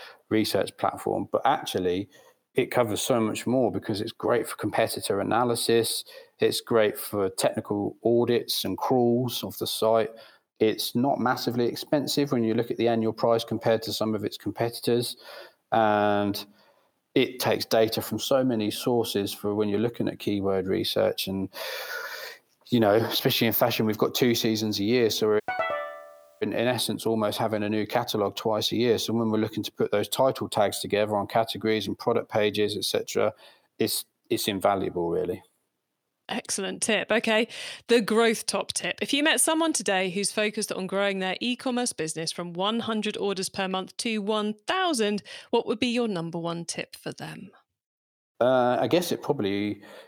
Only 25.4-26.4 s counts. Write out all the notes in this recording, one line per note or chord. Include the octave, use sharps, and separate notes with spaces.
F#5
E5
D5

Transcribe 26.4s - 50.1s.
in, in essence almost having a new catalog twice a year. So when we're looking to put those title tags together on categories and product pages, etc., it's it's invaluable really. Excellent tip. Okay. The growth top tip. If you met someone today who's focused on growing their e commerce business from 100 orders per month to 1,000, what would be your number one tip for them? Uh, I guess it probably